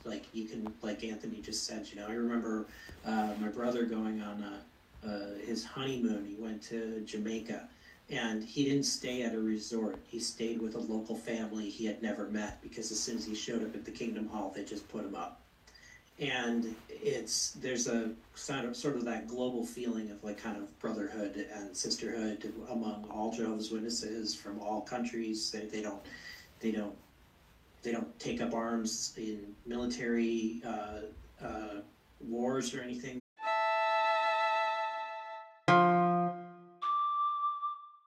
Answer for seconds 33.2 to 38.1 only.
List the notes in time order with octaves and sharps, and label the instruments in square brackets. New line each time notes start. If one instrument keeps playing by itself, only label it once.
[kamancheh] E5 A5
[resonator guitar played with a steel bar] F3
[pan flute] D6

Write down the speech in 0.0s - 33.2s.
like you can like Anthony just said. You know, I remember uh, my brother going on a, uh, his honeymoon. He went to Jamaica. And he didn't stay at a resort. He stayed with a local family he had never met because as soon as he showed up at the Kingdom Hall, they just put him up and it's there's a sort of sort of that global feeling of like kind of brotherhood and sisterhood among all Jehovah's Witnesses from all countries. They, they don't they don't they don't take up arms in military uh, uh, wars or anything.